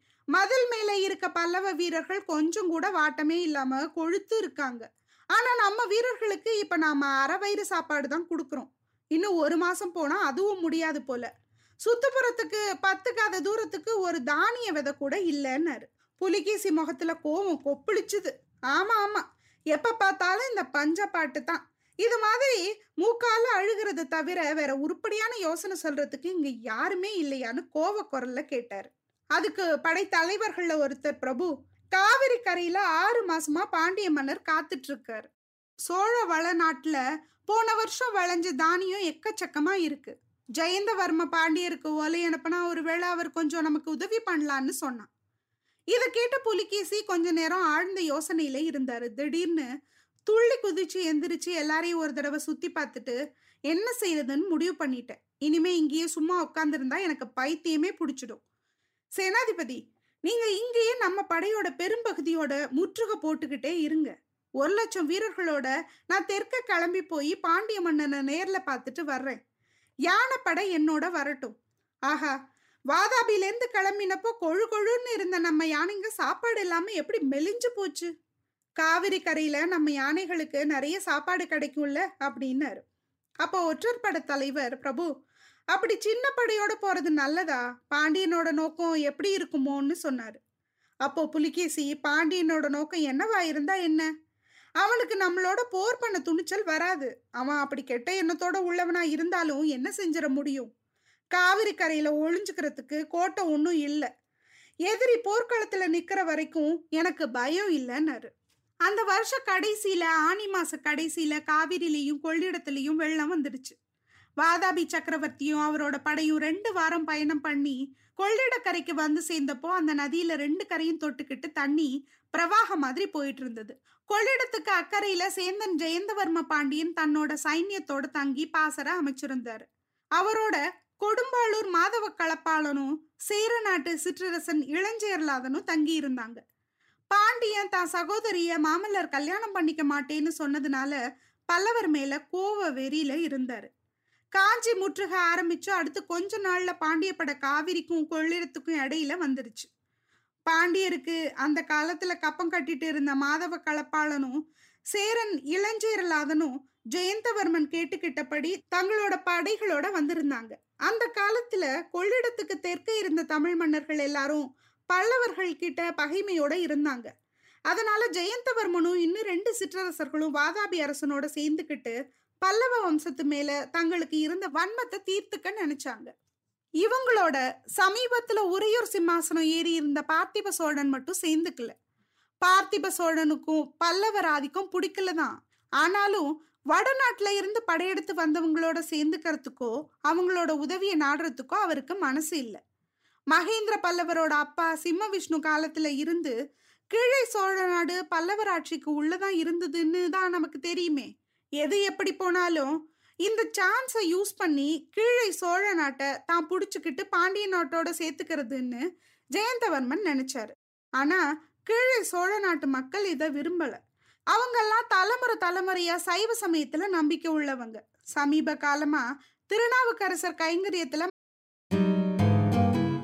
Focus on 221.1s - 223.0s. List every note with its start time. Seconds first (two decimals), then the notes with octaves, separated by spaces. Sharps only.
221.71 F#3 G3 D#4
222.19 G#2 D3 E3 D#4 F5
222.52 G2 A#3 G5
222.73 C#3 E4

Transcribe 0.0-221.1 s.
மதில் மேலே இருக்க பல்லவ வீரர்கள் கொஞ்சம் கூட வாட்டமே இல்லாம கொழுத்து இருக்காங்க. ஆனா நம்ம வீரர்களுக்கு இப்ப நாம அரை வயிறு சாப்பாடு தான் கொடுக்குறோம். இன்னும் ஒரு மாசம் போனா அதுவும் முடியாது போல. சுத்துப்புறத்துக்கு பத்துக்காத தூரத்துக்கு ஒரு தானிய விதை கூட இல்லைன்னாரு. புலிகேசி முகத்துல கோவம் கொப்பளிச்சுது. ஆமா ஆமா. எப்ப பார்த்தாலும் இந்த பஞ்ச பாட்டு தான். இது மாதிரி மூக்கால அழுகிறத தவிர வேற உருப்படியான யோசனை சொல்றதுக்கு இங்க யாருமே இல்லையான்னு கோவ குரல்ல கேட்டாரு. அதுக்கு படைத்தலைவர்கள்ல ஒருத்தர் பிரபு காவிரி கரையில ஆறு மாசமா பாண்டிய மன்னர் காத்துட்டு இருக்காரு சோழ வளநாட்டுல போன வருஷம் விளைஞ்ச தானியம் எக்கச்சக்கமா இருக்கு. ஜெயந்தவர்ம பாண்டியருக்கு ஓலை அனுப்பினா ஒருவேளை அவர் கொஞ்சம் நமக்கு உதவி பண்ணலான்னு சொன்னான். இதை கேட்ட புலிகேசி கொஞ்ச நேரம் ஆழ்ந்த யோசனையில இருந்தாரு. திடீர்னு துள்ளி குதிச்சு எந்திரிச்சு எல்லாரையும் ஒரு தடவை சுத்தி பார்த்துட்டு என்ன செய்யறதுன்னு முடிவு பண்ணிட்டேன். இனிமே இங்கேயே சும்மா உட்காந்துருந்தா எனக்கு பைத்தியமே பிடிச்சிடும். சேனாதிபதி நீங்க இங்கேயே நம்ம படையோட பெரும்பகுதியோட முற்றுகை போட்டுக்கிட்டே இருங்க. ஒரு லட்சம் வீரர்களோட நான் தெற்க கிளம்பி போய் பாண்டிய மன்னனை நேர்ல பார்த்துட்டு வர்றேன். யானைப்படை என்னோட வரட்டும். ஆஹா வாதாபிலேருந்து கிளம்பினப்போ கொழு கொழுன்னு இருந்த நம்ம யானைங்க சாப்பாடு இல்லாம எப்படி மெலிஞ்சு போச்சு? காவிரி கரையில நம்ம யானைகளுக்கு நிறைய சாப்பாடு கிடைக்கும்ல அப்படின்னாரு. அப்போ ஒற்றர் பட தலைவர் பிரபு அப்படி சின்ன படையோட போறது நல்லதா? பாண்டியனோட நோக்கம் எப்படி இருக்குமோன்னு சொன்னாரு. அப்போ புலிகேசி பாண்டியனோட நோக்கம் என்னவா இருந்தா என்ன? அவனுக்கு நம்மளோட போர் பண்ண துணிச்சல் வராது. அவன் அப்படி கெட்ட எண்ணத்தோட உள்ளவனா இருந்தாலும் என்ன செஞ்சிட முடியும்? காவிரி கரையில ஒளிஞ்சுக்கிறதுக்கு கோட்டை ஒன்றும் இல்லை. எதிரி போர்க்களத்துல நிக்கிற வரைக்கும் எனக்கு பயம் இல்லைன்னாரு. அந்த வருஷ கடைசியில ஆனி மாச கடைசியில காவிரிலையும் கொள்ளிடத்துலையும் வெள்ளம் வந்துடுச்சு. வாதாபி சக்கரவர்த்தியும் அவரோட படையும் ரெண்டு வாரம் பயணம் பண்ணி கொள்ளிடக்கரைக்கு வந்து சேர்ந்தப்போ அந்த நதியில ரெண்டு கரையும் தொட்டுக்கிட்டு தண்ணி பிரவாக மாதிரி போயிட்டு இருந்தது கொள்ளிடத்துக்கு அக்கறையில சேந்தன் ஜெயந்தவர்ம பாண்டியன் தன்னோட சைன்யத்தோட தங்கி பாசர அமைச்சிருந்தாரு. அவரோட கொடும்பாளூர் மாதவ களப்பாளனும் சேர நாட்டு சிற்றரசன் இளஞ்சேரலாதனும் தங்கி இருந்தாங்க. பாண்டியன் தான் சகோதரிய மாமல்லர் கல்யாணம் பண்ணிக்க மாட்டேன்னு சொன்னதுனால பல்லவர் மேல கோவ வெறியில இருந்தாரு. காஞ்சி முற்றுக ஆரம்பிச்சு அடுத்து கொஞ்ச நாள்ல பாண்டிய பட காவிரிக்கும் கொள்ளிடத்துக்கும் இடையில வந்துருச்சு. பாண்டியருக்கு அந்த காலத்துல கப்பம் கட்டிட்டு இருந்த மாதவ கலப்பாளனும் சேரன் இளஞ்சேரலாதனும் ஜெயந்தவர்மன் கேட்டுக்கிட்டபடி தங்களோட படைகளோட வந்திருந்தாங்க. அந்த காலத்துல கொள்ளிடத்துக்கு தெற்கே இருந்த தமிழ் மன்னர்கள் எல்லாரும் பல்லவர்கள் கிட்ட பகைமையோட இருந்தாங்க. அதனால ஜெயந்தவர்மனும் இன்னும் ரெண்டு சிற்றரசர்களும் வாதாபி அரசனோட சேர்ந்துக்கிட்டு பல்லவ வம்சத்து மேல தங்களுக்கு இருந்த வன்மத்தை தீர்த்துக்க நினைச்சாங்க. இவங்களோட சமீபத்துல உறையூர் சிம்மாசனம் ஏறி இருந்த பார்த்திப சோழன் மட்டும் சேர்ந்துக்கல. பார்த்திப சோழனுக்கும் பல்லவராதிக்கும் பிடிக்கல தான். ஆனாலும் வடநாட்டுல இருந்து படையெடுத்து வந்தவங்களோட சேர்ந்துக்கிறதுக்கோ அவங்களோட உதவியை நாடுறதுக்கோ அவருக்கு மனசு இல்லை. மகேந்திர பல்லவரோட அப்பா சிம்ம விஷ்ணு காலத்துல இருந்து கீழே சோழ நாடு பல்லவர் ஆட்சிக்கு உள்ளதான் இருந்ததுன்னு தான் நமக்கு தெரியுமே. எது எப்படி போனாலும் இந்த சான்ஸை யூஸ் பண்ணி கீழே சோழ நாட்டை தான் பிடிச்சிக்கிட்டு பாண்டிய நாட்டோட சேர்த்துக்கிறதுன்னு ஜெயந்தவர்மன் நினைச்சாரு. ஆனா கீழே சோழ நாட்டு மக்கள் இதை விரும்பல. அவங்கெல்லாம் தலைமுறை தலைமுறையா சைவ சமயத்துல நம்பிக்கை உள்ளவங்க. சமீப காலமா திருநாவுக்கரசர் கைங்கரியத்துல